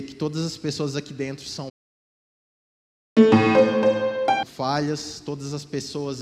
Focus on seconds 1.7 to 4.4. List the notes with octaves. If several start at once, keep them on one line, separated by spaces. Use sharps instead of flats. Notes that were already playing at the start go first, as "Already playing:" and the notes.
A3
A2
C5
C5
G5